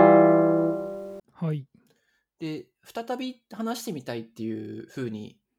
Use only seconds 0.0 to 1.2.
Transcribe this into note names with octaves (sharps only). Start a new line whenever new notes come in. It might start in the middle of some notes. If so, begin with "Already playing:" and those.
Already playing: E3 G3 E4 F4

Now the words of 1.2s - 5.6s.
はい。で、再び話してみたいっていう風に